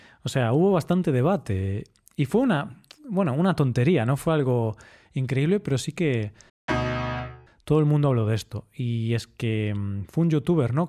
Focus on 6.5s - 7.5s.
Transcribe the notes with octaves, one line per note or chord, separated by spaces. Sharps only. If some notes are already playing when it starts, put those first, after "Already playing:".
D2 B2 D#4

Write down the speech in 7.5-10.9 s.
todo el mundo habló de esto. Y es que mm, fue un youtuber, ¿no?